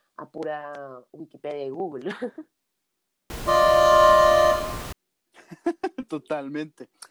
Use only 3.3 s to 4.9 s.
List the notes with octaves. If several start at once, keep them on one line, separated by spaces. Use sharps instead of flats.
F4 D5 D#5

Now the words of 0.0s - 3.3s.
a pura Wikipedia y Google.